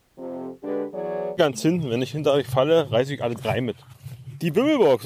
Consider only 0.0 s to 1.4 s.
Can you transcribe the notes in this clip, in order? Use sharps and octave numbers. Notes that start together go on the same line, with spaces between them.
F2 C3
D3 G#3 D4 G4 B4
E2 E3 F#3 G#4 C#5 D5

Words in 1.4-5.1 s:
ganz hinten. Wenn ich hinter euch falle, reiße ich alle drei mit. Die Wimmelbox,